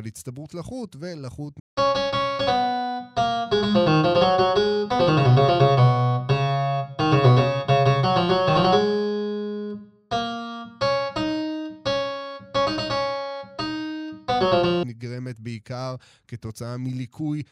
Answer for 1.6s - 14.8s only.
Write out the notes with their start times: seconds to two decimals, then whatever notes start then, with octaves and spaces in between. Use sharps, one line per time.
1.78 C#4
1.95 C#4
2.13 C#4
2.39 C#4
2.47 B3
3.17 A#3
3.52 G#3
3.63 G#3
3.75 F3
3.86 D#3
4.04 F3
4.15 F3
4.21 F#3
4.38 F#3
4.56 G#3
4.91 B3
4.99 F3
5.07 D#3
5.17 C#3
5.25 B2
5.37 C#3
5.48 F3
5.60 C#3
5.77 B2
6.29 C#3
6.99 D#3
7.12 C#3
7.24 B2
7.37 C#3
7.69 C#3
7.86 C#3
8.03 F#3
8.16 F3
8.29 F#3
8.47 D#3
8.56 F3
8.64 F#3
8.72 G#3
10.12 A#3
10.81 C#4
11.16 D#4
11.86 C#4
12.55 C#4
12.67 D#4
12.78 D#4
12.90 C#4
13.59 D#4
14.29 B3
14.41 F#3
14.52 F3
14.64 F3